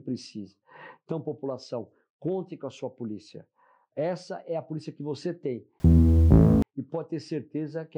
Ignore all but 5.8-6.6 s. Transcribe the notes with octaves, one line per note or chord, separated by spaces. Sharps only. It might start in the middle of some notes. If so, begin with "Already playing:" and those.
E2
A1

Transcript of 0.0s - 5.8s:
precisa. Então, população, conte com a sua polícia. Essa é a polícia que você tem